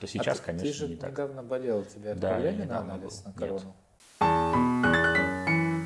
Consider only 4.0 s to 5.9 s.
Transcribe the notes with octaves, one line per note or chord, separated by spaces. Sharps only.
E2 A5
B2 B5
E2 F#6
A6
F#6
F#2 B6
E3 C#7